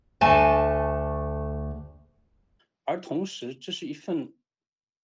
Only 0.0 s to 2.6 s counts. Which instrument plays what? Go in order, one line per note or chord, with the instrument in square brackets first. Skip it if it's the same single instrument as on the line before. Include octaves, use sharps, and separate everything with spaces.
[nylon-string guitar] D2 A3 G#5 A5